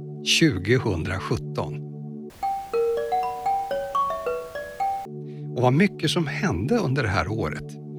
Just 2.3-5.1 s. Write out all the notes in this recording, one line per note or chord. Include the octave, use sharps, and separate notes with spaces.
G5
A#4
D5
F#5
B5
G5
C#5
C#6
E5
B4
D5
G5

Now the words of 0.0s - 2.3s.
2017.